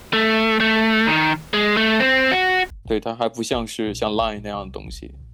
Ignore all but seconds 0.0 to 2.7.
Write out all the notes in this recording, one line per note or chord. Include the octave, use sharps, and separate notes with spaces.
A3
A3
D#3
G#3
A3
C4
F#4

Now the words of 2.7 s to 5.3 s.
对，它还不像是像 Line 那样的东西，